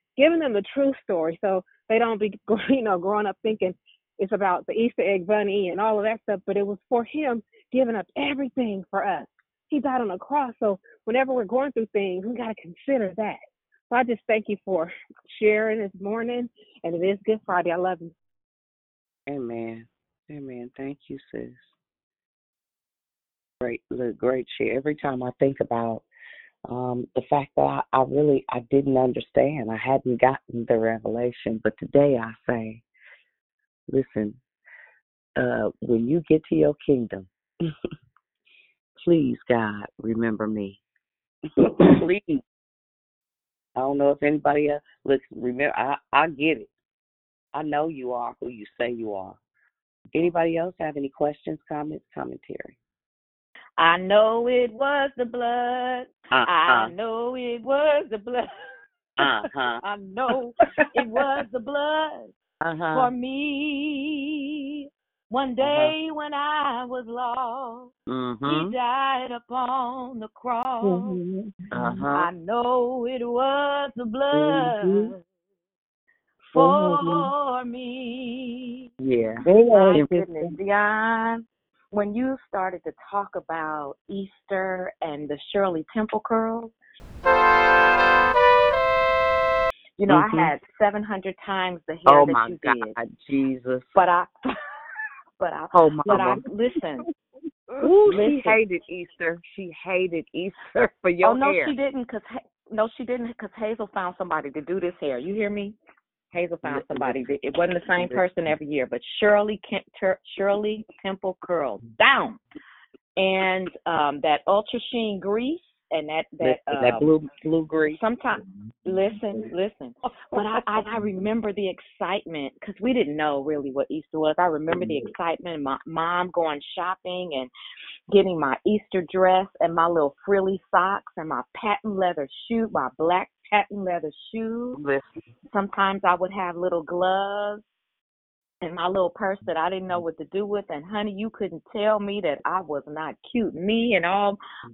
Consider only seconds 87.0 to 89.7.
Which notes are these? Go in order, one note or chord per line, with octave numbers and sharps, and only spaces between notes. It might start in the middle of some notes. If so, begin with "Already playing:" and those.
G3 B3 F4 A4 C5
A4 C5
B4 D5
C5 E5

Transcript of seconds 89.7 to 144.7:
you know, Mhm. I had 700 times the hair Oh that my you God, did. Jesus. But I, but I, Oh, my but I listen. Ooh, she hated Easter. She hated Easter for your oh no, hair. she didn't, cause no, she didn't, cause Hazel found somebody to do this hair. You hear me? Hazel found somebody. It wasn't the same person every year, but Shirley Shirley Temple curls down, and um that ultra sheen grease and that that Listen, that um, blue blue grease. Sometimes, listen, listen. But I, I, I remember the excitement because we didn't know really what Easter was. I remember the excitement, my mom going shopping and getting my Easter dress and my little frilly socks and my patent leather shoe, my black patent leather shoes. Listen. Sometimes I would have little gloves and my little purse that I didn't know what to do with. And honey, you couldn't tell me that I was not cute. Me and all mm-hmm.